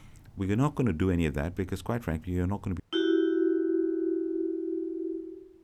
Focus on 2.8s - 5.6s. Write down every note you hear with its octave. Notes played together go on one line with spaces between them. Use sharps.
E4 F#4 G4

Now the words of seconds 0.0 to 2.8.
We're not going to do any of that because, quite frankly, you're not going to